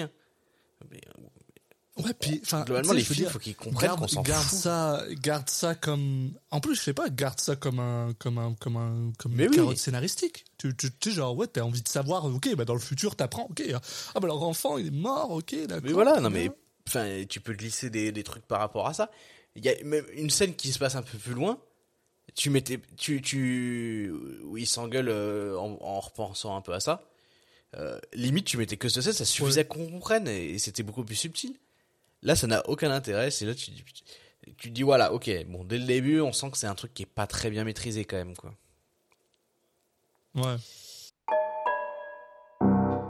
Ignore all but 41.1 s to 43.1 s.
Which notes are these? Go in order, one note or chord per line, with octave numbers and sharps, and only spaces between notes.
D#5 A5
D5 B5
C2 G2